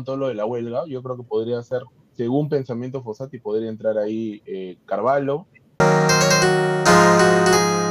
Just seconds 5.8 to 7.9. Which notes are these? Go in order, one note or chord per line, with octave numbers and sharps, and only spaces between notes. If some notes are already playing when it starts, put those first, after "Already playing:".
Already playing: D#3 F#3 A#3 C#4
C5
C#5
C5
F#4
G#2 F3 G#3 D#4 F4
F#4
F#4
G#4